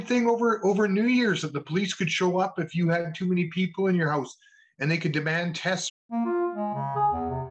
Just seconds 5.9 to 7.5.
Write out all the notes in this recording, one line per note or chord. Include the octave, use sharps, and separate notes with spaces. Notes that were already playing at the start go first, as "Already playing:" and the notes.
A#3
F4
G#3
C#3
G#4
E2
C3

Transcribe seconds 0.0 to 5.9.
thing over over New Year's that the police could show up if you had too many people in your house and they could demand tests